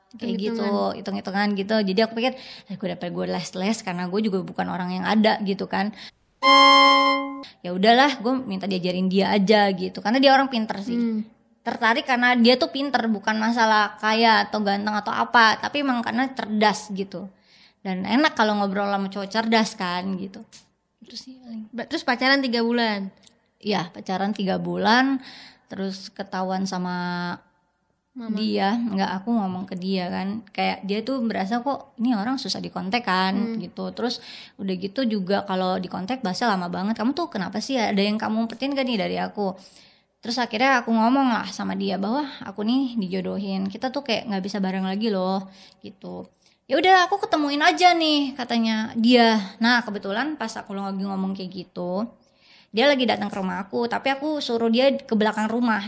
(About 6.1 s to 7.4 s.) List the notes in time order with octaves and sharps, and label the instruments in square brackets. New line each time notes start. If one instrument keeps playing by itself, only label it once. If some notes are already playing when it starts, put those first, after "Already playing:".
[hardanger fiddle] C#4 C6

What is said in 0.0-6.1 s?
kayak gitu hitung-hitungan gitu. Jadi aku pikir eh, gue dapet gue les-les karena gue juga bukan orang yang ada gitu kan.